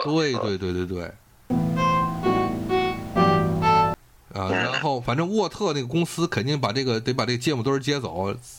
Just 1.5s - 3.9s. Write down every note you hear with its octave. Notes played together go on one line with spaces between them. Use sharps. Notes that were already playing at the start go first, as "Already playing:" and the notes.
Already playing: B1 A2 E3 B3
C5
A2 G3 B3 D#4 F#4
F#4
A1 G2 F#3 B3 G4
A4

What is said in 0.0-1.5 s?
嗯对对对对对，